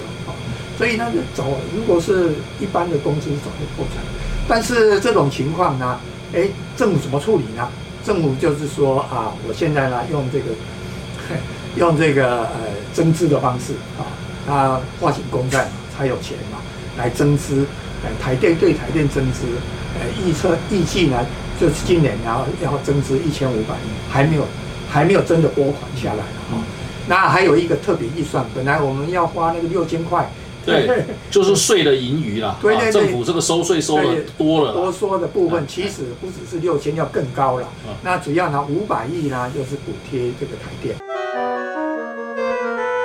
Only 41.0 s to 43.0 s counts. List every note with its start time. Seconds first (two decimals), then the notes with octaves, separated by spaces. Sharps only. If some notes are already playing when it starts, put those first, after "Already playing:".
Already playing: G4
41.09 E5
41.14 F#4 D#5
41.34 B3 D5
41.55 F#4 C#5
41.75 D#4
41.95 A#3
42.16 A#3
42.36 A#3 C5
42.50 B4
42.56 A#3
42.63 A#4
42.76 A4 B4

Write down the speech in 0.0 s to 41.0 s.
哦，所以呢，走如果是一般的公司早就破产，但是这种情况呢，哎，政府怎么处理呢？政府就是说啊，我现在呢用这个用这个呃增资的方式啊。他发起公债嘛，才有钱嘛，来增资。呃，台电对台电增资，呃，预测预计呢，就是今年然后要增资一千五百亿，还没有还没有真的拨款下来哈。那还有一个特别预算，本来我们要花那个六千块，对，就是税的盈余啦。对对对，政府这个收税收的多了，多说的部分其实不只是六千，要更高了。那主要拿，五百亿呢，就是补贴这个台电。